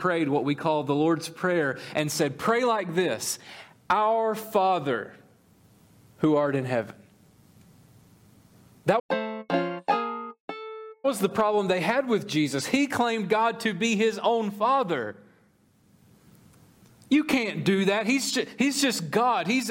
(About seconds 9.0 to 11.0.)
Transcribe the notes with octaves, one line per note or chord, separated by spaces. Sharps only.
A3 C5 A5
F3 C#4 F4
A#3 G#4 D#5 G#5 A5
A4